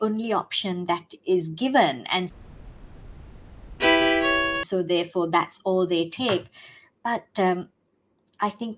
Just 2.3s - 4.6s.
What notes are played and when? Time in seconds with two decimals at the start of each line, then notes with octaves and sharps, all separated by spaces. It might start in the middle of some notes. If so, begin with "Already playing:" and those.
3.81 E4 G4 B4
4.22 C#5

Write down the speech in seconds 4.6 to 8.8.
so, therefore, that's all they take. But um, I think